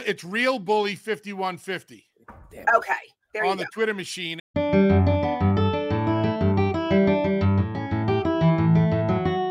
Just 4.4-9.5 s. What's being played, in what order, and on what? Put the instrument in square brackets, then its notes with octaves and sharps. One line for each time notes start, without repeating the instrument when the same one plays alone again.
[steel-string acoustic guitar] D4
G3
F#2
D4
B3
G2
A4
D4
A2
E4
A3
G2
G4
E4
G3
D4
G3
G2
A2
C#4
A2
G4
E4
E3
A2
A3
A2
F#3
F#4